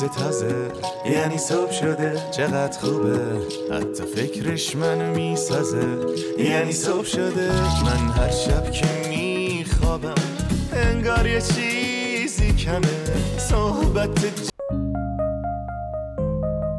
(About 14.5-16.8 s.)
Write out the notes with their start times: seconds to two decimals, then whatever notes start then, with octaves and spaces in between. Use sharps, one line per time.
14.59 C#5
14.69 C2 A#2 G3 C#4 D#5
14.95 F5
15.19 D#5
15.44 F5
15.68 F5
15.94 D#5
16.18 G1 F2 D#3 G#3 C5
16.43 D#5
16.62 D#5